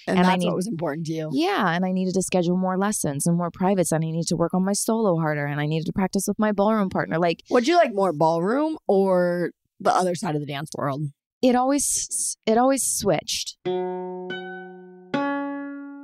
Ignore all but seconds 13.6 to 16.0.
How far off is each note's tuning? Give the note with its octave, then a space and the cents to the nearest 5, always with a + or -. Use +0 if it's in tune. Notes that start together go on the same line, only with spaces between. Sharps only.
F#3 -25
F#5 +30
C#4 +30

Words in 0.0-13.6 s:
and, and I that's need- what was important to you. Yeah, and I needed to schedule more lessons and more privates, and I needed to work on my solo harder, and I needed to practice with my ballroom partner. Like Would you like more ballroom or the other side of the dance world? it always, it always switched.